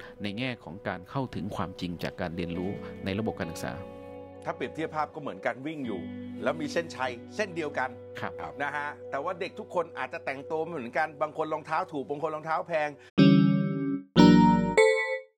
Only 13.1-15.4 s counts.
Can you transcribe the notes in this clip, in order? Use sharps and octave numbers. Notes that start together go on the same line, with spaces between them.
D3 E3 G3 C#4
G#1 E3 F#3 A#3 D4 A#5
A4 C5 B6 C#7